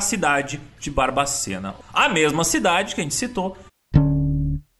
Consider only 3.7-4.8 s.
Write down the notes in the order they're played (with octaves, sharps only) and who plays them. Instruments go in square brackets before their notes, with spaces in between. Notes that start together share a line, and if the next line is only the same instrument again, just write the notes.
[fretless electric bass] D1 D3 C#4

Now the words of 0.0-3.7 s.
cidade de Barbacena. A mesma cidade que a gente citou,